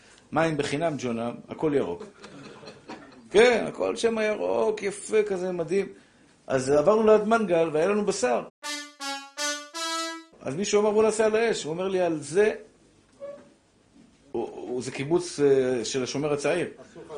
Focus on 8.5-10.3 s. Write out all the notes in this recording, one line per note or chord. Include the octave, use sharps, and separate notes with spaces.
D4
C#4
D4
E4